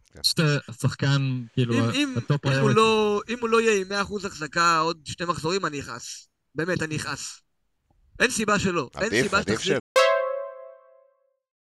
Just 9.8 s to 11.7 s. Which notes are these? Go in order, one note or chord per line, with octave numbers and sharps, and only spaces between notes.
C5 C#5 E5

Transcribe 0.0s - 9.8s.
פשוט השחקן, כאילו, אם, ה top אם, הוא priority. לא, אם הוא לא יהיה עם 100% החזקה עוד שני מחזורים, אני אכעס. באמת, אני אכעס. אין סיבה שלא. אין עדיף, סיבה עדיף שתחזיקו.